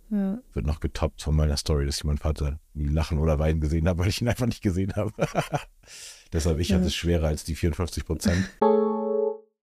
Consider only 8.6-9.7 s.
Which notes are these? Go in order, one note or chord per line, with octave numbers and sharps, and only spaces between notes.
A3 G#4 A4 C#5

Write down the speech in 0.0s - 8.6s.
Ja. Wird noch getoppt von meiner Story, dass ich meinen Vater nie lachen oder weinen gesehen habe, weil ich ihn einfach nicht gesehen habe. Deshalb, ich hatte es schwerer als die 54 Prozent.